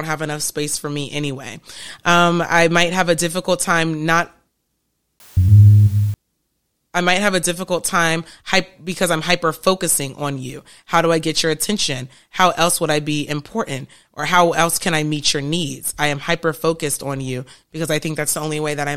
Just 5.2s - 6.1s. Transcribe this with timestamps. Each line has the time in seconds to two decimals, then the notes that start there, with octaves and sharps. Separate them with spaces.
5.37 F#2
5.48 G#2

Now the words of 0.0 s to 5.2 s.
have enough space for me anyway. Um, I might have a difficult time not